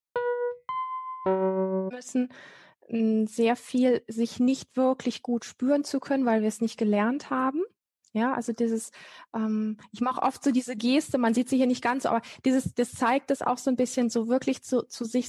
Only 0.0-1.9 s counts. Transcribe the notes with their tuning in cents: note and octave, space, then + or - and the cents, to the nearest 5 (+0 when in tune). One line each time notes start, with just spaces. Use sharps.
B4 -30
C6 -25
F#3 +40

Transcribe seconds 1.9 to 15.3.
müssen, sehr viel sich nicht wirklich gut spüren zu können, weil wir es nicht gelernt haben. Ja, also dieses, ähm, ich mache oft so diese Geste, man sieht sie hier nicht ganz, aber dieses, das zeigt es auch so ein bisschen, so wirklich zu, zu sich